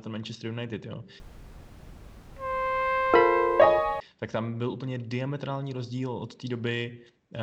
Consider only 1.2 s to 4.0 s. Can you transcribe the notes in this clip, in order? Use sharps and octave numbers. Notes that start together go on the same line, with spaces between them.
C5
F4 A4 A#4 B5
C#5 D#5 G#5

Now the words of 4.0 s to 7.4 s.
tak tam byl úplně diametrální rozdíl od té doby,